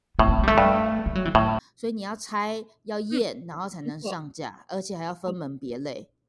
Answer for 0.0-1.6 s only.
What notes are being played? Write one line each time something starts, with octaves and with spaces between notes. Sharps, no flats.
A2 B3
C4
B3
G3
A3
G2
G3
F#3
E3
A2 D3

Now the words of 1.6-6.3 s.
所以你要拆、要验，然后才能上架，而且还要分门别类。